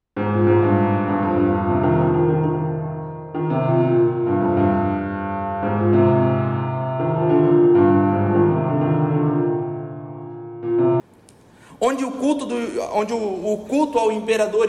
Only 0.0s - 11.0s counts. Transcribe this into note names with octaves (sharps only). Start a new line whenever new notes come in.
G#2
A#2
G#2
G2
G2
F2
G2
A#2
C3
D#3
F3
D#3
D#3
D#3
D#3
C3
A#2
A#2
A#2
G2
F2
G2
G#2
A#2
C3
D#3
F3
D3
A#2
A#2
G2
G2
G#2
F3
D#3
C3
D3
D#3
D3
A#2
A#2
C3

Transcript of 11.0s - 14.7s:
onde o culto, do, onde o, o culto ao imperador